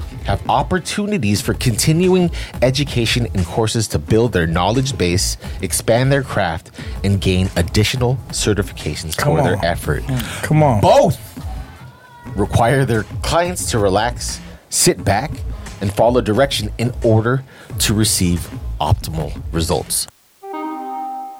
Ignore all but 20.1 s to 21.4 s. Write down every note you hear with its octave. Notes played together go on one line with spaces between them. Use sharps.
G4
D#4
C4